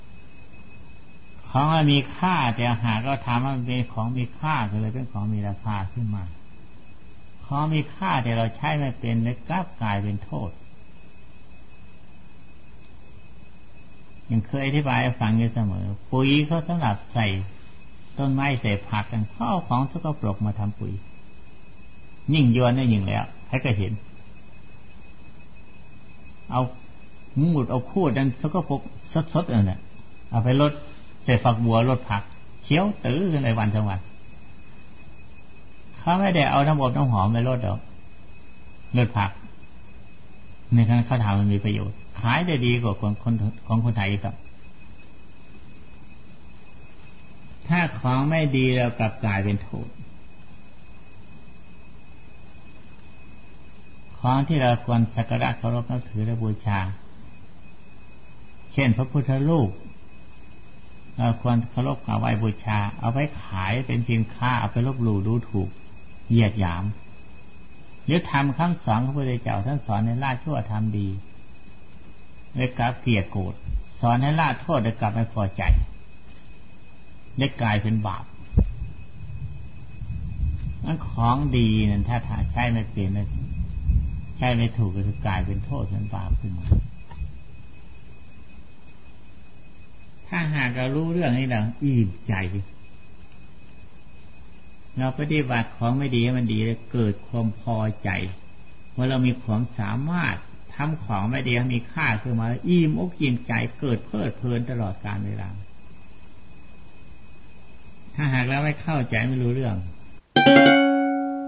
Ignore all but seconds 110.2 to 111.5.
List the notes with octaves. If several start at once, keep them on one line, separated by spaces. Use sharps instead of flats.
G5
C#4
F5
F#5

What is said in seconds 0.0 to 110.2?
ของมีค่าแต่หากเราทำมันเป็นของมีค่าก็เลยเป็นของมีราคาขึ้นมาของมีค่าแต่เราใช้ไม่เป็นเลยกลับกลายเป็นโทษยังเคยอธิบายฟังอยู่เสมอ ปุ๋ยเขาสำหรับใส่ต้นไม้ใส่ผักกันเข้าของสกปรกมาทำปุ๋ยยิ่งยวนได้ยิ่งแล้ว ให้ก็เห็นเอาหมุดเอาคู่ดันสกปรกสดๆนั่นแหละเอาไปลดใส่ฝักบัวรดผักเขี้ยวตื้อในวันจังหวัดเขาไม่ได้เอาน้ำอบน้ำหอมไปรดดอกรดผักในทางเขาทำมันมีประโยชน์ขายได้ดีกว่าคนของคนไทยครับถ้าของไม่ดีเรากลับกลายเป็นโทษของที่เราควรสักการะเคารพนับถือและบูชาเช่น พระพุทธรูปเราควรเคารพกราไว้บูชา เอาไปขายเป็นสินค้าเอาไปลบหลู่ดูถูกเหยียดหยามหรือทำคำสอนของพระพุทธเจ้าท่านสอนในละชั่วทำดีได้กลับเกลียดโกรธสอนให้ละโทษได้กลับไม่พอใจได้กลายเป็นบาปนั่นของดีนั่นถ้าถ้าใช้ไม่เปลี่ยนใช้ไม่ถูกก็จะกลายเป็นโทษเป็นบาปขึ้นมาถ้าหากเรารู้เรื่องนี้เราอิ่มใจเราปฏิบัติของไม่ดีให้มันดีแล้วเกิดความพอใจเมื่อเรามีความสามารถทำของไม่ดีให้มีค่าขึ้นมาอิ่มอกอิ่มใจเกิดเพลิดเพลินตลอดการเวลาถ้าหากเราไม่เข้าใจไม่รู้เรื่อง